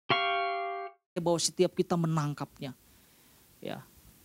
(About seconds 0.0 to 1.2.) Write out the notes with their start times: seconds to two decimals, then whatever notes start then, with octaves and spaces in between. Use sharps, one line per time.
0.10 G4 F5 C#6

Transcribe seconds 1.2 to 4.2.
bahwa setiap kita menangkapnya. Ya.